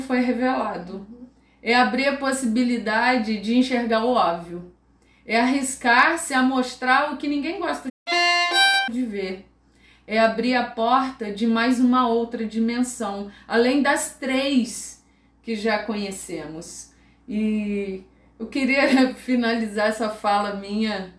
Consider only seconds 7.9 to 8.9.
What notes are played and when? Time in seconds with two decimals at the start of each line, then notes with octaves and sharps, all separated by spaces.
8.08 F4
8.53 G5